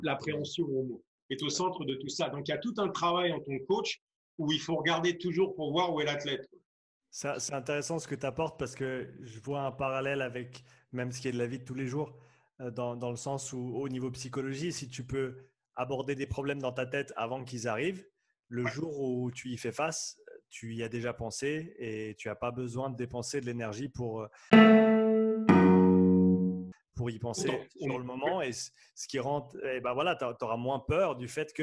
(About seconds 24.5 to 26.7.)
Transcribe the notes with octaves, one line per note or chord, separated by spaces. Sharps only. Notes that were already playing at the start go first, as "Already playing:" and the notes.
A3
F#2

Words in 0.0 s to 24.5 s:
l'appréhension au mot est au centre de tout ça. Donc, il y a tout un travail en ton coach où il faut regarder toujours pour voir où est l'athlète. C'est intéressant ce que tu apportes parce que je vois un parallèle avec même ce qui est de la vie de tous les jours, euh, dans, dans le sens où au niveau psychologie, si tu peux aborder des problèmes dans ta tête avant qu'ils arrivent, le jour où tu y fais face, tu y as déjà pensé et tu n'as pas besoin de dépenser de l'énergie pour,